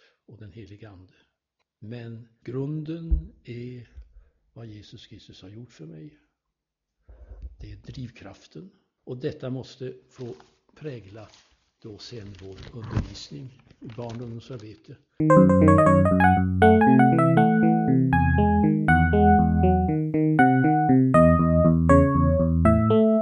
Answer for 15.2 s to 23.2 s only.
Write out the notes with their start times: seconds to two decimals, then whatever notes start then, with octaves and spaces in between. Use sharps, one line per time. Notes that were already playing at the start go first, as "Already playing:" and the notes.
Already playing: D#3
15.30 C5
15.37 F#2
15.49 C5
15.61 D#3
15.68 C#5
15.78 D#5
15.86 F#2 C#5
16.05 D#5
16.11 F#2
16.20 G#5
16.24 F#5
16.37 F#2
16.62 A3 F#5
16.81 G#5
16.87 C3
16.99 F#5
17.12 E3
17.18 E5
17.37 A3 F#5
17.63 E3
17.88 C3
18.13 E2 G#5
18.38 G#3
18.64 D#3
18.88 E2 F#5
19.13 G#3
19.39 E2
19.63 F#3
19.88 D#3
20.14 D#3
20.39 C3 F#5
20.64 D#3
20.89 C3
21.14 E2 D#5
21.39 E2
21.65 E2
21.89 C#3 C#5
22.15 E2
22.40 E2
22.65 A2 E5
22.90 A3